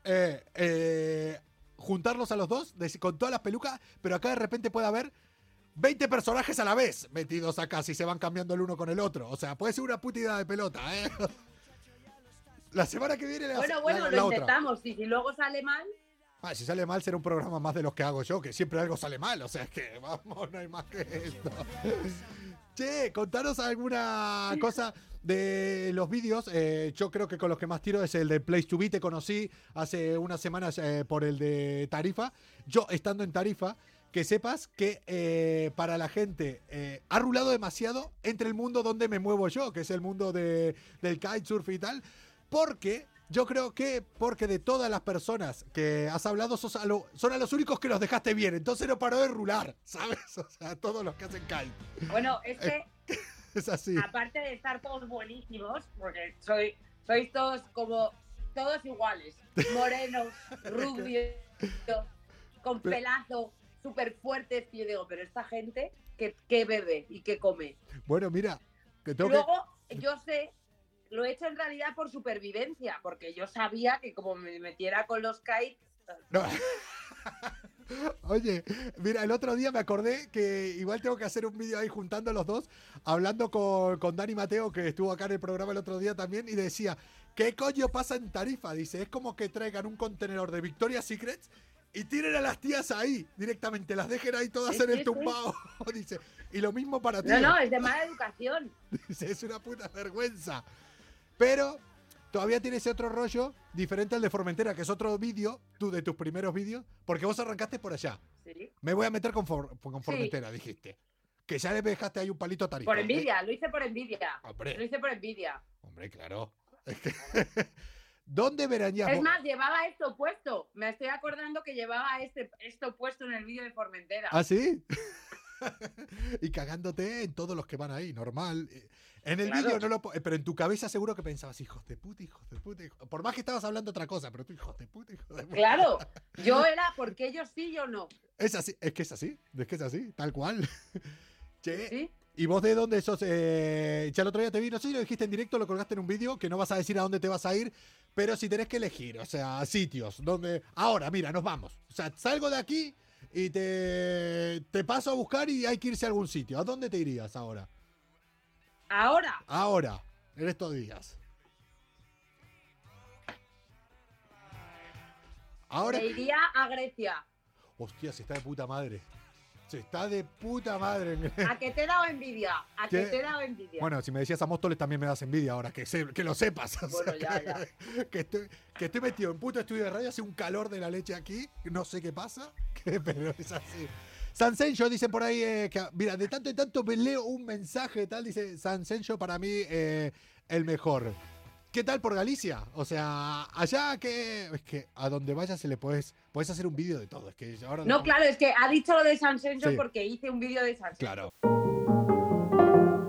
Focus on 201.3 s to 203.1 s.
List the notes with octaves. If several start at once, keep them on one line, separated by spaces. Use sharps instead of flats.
A#2 G#3 A#4
C2
A#2 G#3
G2 G#4
F3 G#3
G2 G4
F4
G4
F3 G#3 F4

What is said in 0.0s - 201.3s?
Eh, eh, juntarlos a los dos con todas las pelucas, pero acá de repente puede haber 20 personajes a la vez metidos acá si se van cambiando el uno con el otro. O sea, puede ser una puta idea de pelota, ¿eh? La semana que viene le Bueno, bueno, la- lo la otra. intentamos. Y si luego sale mal, Ah, si sale mal será un programa más de los que hago yo, que siempre algo sale mal. O sea, es que vamos, no hay más que esto. Che, contanos alguna cosa de los vídeos. Eh, yo creo que con los que más tiro es el de Place to Be. Te conocí hace unas semanas eh, por el de Tarifa. Yo, estando en Tarifa, que sepas que eh, para la gente ha rulado demasiado entre el mundo donde me muevo yo, que es el mundo de, del kitesurf y tal. Porque yo creo que, porque de todas las personas que has hablado, sos a lo- son a los únicos que los dejaste bien. Entonces no paró de rular, ¿sabes? O sea, todos los que hacen kite. bueno, es que Es así. aparte de estar todos buenísimos, porque soy, sois todos como todos iguales, morenos, rubios, con pelazo, súper fuertes, y yo digo, pero esta gente, ¿qué, qué bebe y qué come? Bueno, mira, que tengo que... Luego, yo sé, lo he hecho en realidad por supervivencia, porque yo sabía que como me metiera con los kites, No. Oye, mira, el otro día me acordé que igual tengo que hacer un vídeo ahí juntando los dos, hablando con, con Dani Mateo, que estuvo acá en el programa el otro día también, y decía, ¿qué coño pasa en Tarifa? Dice, es como que traigan un contenedor de Victoria's Secrets y tiren a las tías ahí, directamente, las dejen ahí todas Sí, en el sí, sí. tumbao. Dice, y lo mismo para ti. no, no, es de mala educación. Dice, es una puta vergüenza. Pero todavía tiene ese otro rollo diferente al de Formentera, que es otro vídeo, tú de tus primeros vídeos, porque vos arrancaste por allá. Sí. Me voy a meter con, For- con Formentera, dijiste. Que ya le dejaste ahí un palito tarifa. Por ¿eh? envidia, lo hice por envidia. Hombre. Lo hice por envidia. Hombre, claro. ¿Dónde veranías Es más, llevaba esto puesto. Me estoy acordando que llevaba este, esto puesto en el vídeo de Formentera. ¿Ah, sí? y cagándote en todos los que van ahí, normal. Eh, En el Claro. vídeo no lo... eh, Pero en tu cabeza seguro que pensabas, hijos de puta, hijos de puta. hijo-". Por más que estabas hablando otra cosa, pero tú, hijos de puta, hijos de puta. Claro, yo era porque ellos sí, yo no. Es así, es que es así, es que es así, tal cual. Che, ¿Sí? ¿y vos de dónde sos? Eh, ya el otro día te vi, no sé si lo dijiste en directo, lo colgaste en un vídeo, que no vas a decir a dónde te vas a ir, pero si tenés que elegir, o sea, sitios, donde... Ahora, mira, nos vamos. O sea, salgo de aquí y te, te paso a buscar y hay que irse a algún sitio. ¿A dónde te irías ahora? Ahora, Ahora, en estos días. Ahora... me iría a Grecia. Hostia, se está de puta madre. Se está de puta madre. A que te he dado envidia. A que te he dado envidia. Bueno, si me decías a Móstoles también me das envidia ahora, que, se- que lo sepas. o Bueno, sea, ya, que, estoy, que estoy metido en puto estudio de radio, hace un calor de la leche aquí, no sé qué pasa, pero es así. Sansencho dicen por ahí eh, que, mira, de tanto en tanto me leo un mensaje tal, dice Sansencho para mí eh, el mejor. ¿Qué tal por Galicia? O sea, allá que es que a donde vayas se le puedes puedes hacer un vídeo de todo, es que ahora No, claro, es que ha dicho lo de San Senso Sí. porque hice un vídeo de San Senso, Claro.